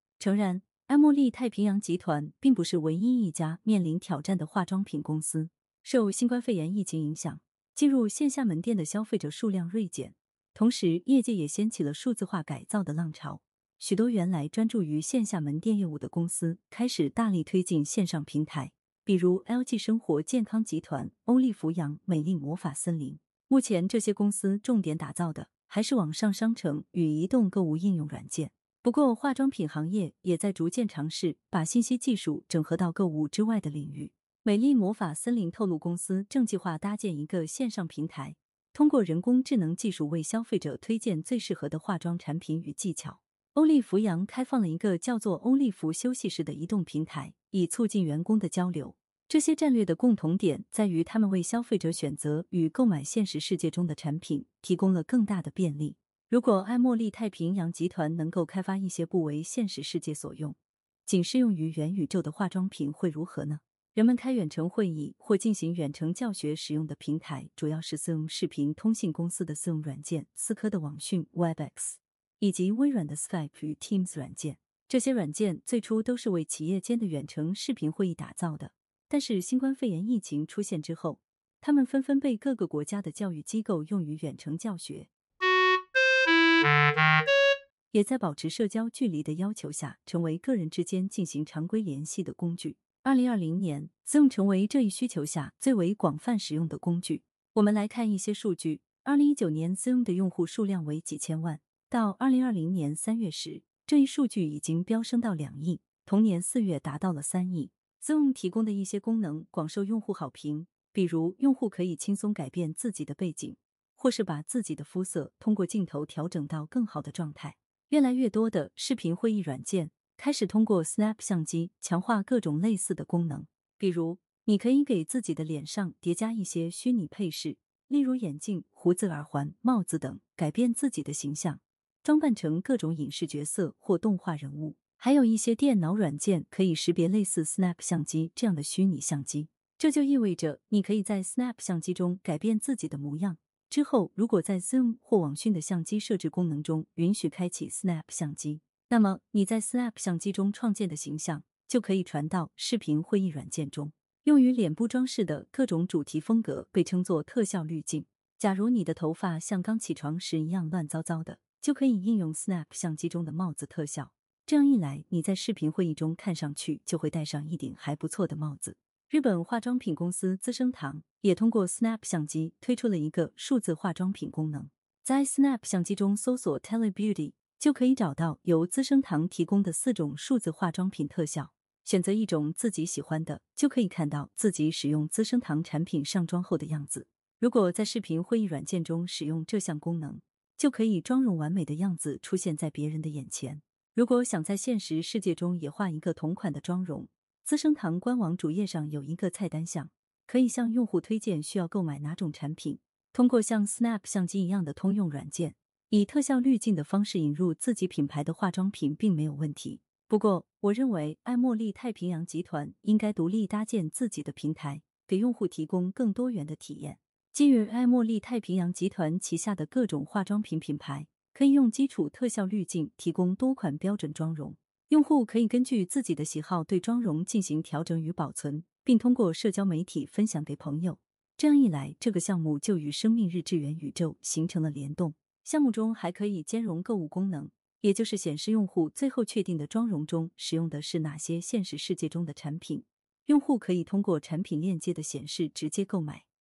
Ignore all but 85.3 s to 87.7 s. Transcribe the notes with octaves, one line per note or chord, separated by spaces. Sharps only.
F#4
C5
E4
D3
D#3
C#5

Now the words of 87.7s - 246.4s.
也在保持社交距离的要求下，成为个人之间进行常规联系的工具。二零二零年，Zoom 成为这一需求下最为广泛使用的工具。我们来看一些数据：二零一九年，Zoom 的用户数量为几千万，到二零二零年三月时。这一数据已经飙升到两亿，同年四月达到了三亿。Zoom 提供的一些功能广受用户好评，比如用户可以轻松改变自己的背景，或是把自己的肤色通过镜头调整到更好的状态。越来越多的视频会议软件开始通过 Snap 相机强化各种类似的功能，比如你可以给自己的脸上叠加一些虚拟配饰，例如眼镜、胡子、耳环、帽子等，改变自己的形象。装扮成各种影视角色或动画人物，还有一些电脑软件可以识别类似 Snap 相机这样的虚拟相机。这就意味着你可以在 Snap 相机中改变自己的模样。之后，如果在 Zoom 或网讯的相机设置功能中允许开启 Snap 相机，那么你在 Snap 相机中创建的形象就可以传到视频会议软件中。用于脸部装饰的各种主题风格被称作特效滤镜。假如你的头发像刚起床时一样乱糟糟的。就可以应用 Snap 相机中的帽子特效，这样一来，你在视频会议中看上去就会戴上一顶还不错的帽子。日本化妆品公司资生堂也通过 Snap 相机推出了一个数字化妆品功能，在 Snap 相机中搜索 Tele Beauty 就可以找到由资生堂提供的四种数字化妆品特效，选择一种自己喜欢的，就可以看到自己使用资生堂产品上妆后的样子。如果在视频会议软件中使用这项功能，就可以妆容完美的样子出现在别人的眼前。如果想在现实世界中也画一个同款的妆容，资生堂官网主页上有一个菜单项，可以向用户推荐需要购买哪种产品。通过像 Snap 相机一样的通用软件，以特效滤镜的方式引入自己品牌的化妆品，并没有问题。不过，我认为爱茉莉太平洋集团应该独立搭建自己的平台，给用户提供更多元的体验。基于爱茉莉太平洋集团旗下的各种化妆品品牌，可以用基础特效滤镜提供多款标准妆容。用户可以根据自己的喜好对妆容进行调整与保存，并通过社交媒体分享给朋友。这样一来，这个项目就与生命日志元宇宙形成了联动。项目中还可以兼容购物功能，也就是显示用户最后确定的妆容中使用的是哪些现实世界中的产品。用户可以通过产品链接的显示直接购买。